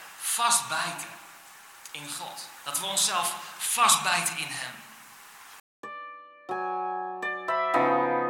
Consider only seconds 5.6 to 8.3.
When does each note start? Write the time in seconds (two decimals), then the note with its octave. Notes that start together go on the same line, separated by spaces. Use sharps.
5.83 D5
6.49 F#3 G#5
7.22 D5
7.48 C5 E5 B5
7.74 C#3 F3 B3 D#4